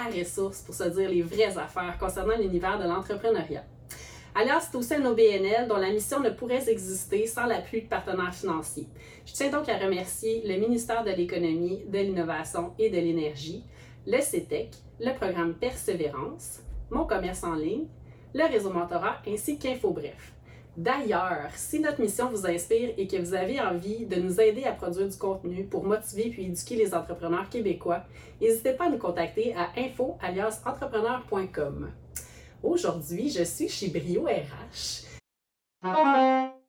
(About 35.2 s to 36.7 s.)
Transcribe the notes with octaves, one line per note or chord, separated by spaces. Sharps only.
F#3
D#4
C#4
C4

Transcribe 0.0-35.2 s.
ressource pour se dire les vraies affaires concernant l'univers de l'entrepreneuriat. Alias est aussi un OBNL dont la mission ne pourrait exister sans l'appui de partenaires financiers. Je tiens donc à remercier le ministère de l'Économie, de l'Innovation et de l'Énergie, le CETEC, le programme Persévérance, mon commerce en ligne, le réseau mentorat ainsi qu'InfoBref. D'ailleurs, si notre mission vous inspire et que vous avez envie de nous aider à produire du contenu pour motiver puis éduquer les entrepreneurs québécois, n'hésitez pas à nous contacter à info. Aujourd'hui, je suis chez Brio RH.